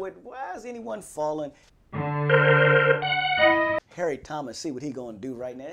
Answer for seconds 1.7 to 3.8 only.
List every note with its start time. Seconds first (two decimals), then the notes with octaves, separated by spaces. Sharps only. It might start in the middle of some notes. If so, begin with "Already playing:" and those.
1.95 D3
2.30 A#4 C5
3.02 F#5
3.38 E4 D#5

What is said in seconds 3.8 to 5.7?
Harry Thomas? See what he gonna do right now?